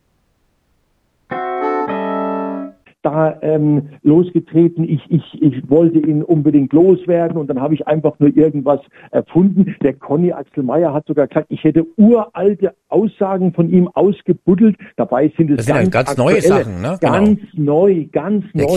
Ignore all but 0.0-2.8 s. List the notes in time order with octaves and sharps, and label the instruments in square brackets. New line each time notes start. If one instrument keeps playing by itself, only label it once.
[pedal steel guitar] C4 F#4 E5
[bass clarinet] D4 [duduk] A4
[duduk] G3 [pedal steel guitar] C#4 D#5 E5 [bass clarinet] A4